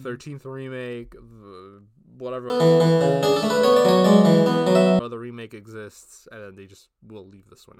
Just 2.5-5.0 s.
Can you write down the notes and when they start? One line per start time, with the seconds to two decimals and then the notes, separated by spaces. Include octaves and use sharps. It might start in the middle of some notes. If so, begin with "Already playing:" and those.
Already playing: B3 A4
2.60 E3
2.80 E3
3.01 C#3
3.23 D4 G#4
3.36 A4
3.43 A3
3.50 B4
3.64 B3 C#5
3.76 D5
3.85 F#3 C#5
4.04 G#3 D5
4.25 E3
4.46 B3
4.67 F#3
4.75 E5